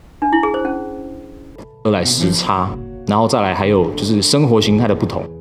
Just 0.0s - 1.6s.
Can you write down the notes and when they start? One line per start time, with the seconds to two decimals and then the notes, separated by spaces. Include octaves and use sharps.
0.22 D4
0.33 E4
0.43 G#4
0.54 C5
0.65 C#4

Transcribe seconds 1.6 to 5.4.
二来时差，然后再来还有就是生活形态的不同，